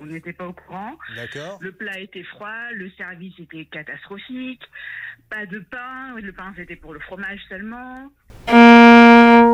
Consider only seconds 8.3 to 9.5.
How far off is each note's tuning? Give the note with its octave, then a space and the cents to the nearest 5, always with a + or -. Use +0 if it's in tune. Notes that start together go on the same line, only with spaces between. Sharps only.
A#3 +10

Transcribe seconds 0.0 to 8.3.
On n'était pas au courant. D'accord. Le plat était froid, le service était catastrophique. Pas de pain. Le pain, c'était pour le fromage seulement.